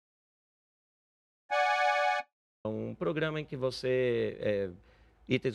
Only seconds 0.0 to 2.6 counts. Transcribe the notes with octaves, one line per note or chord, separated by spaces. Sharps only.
D5 F#5 G#5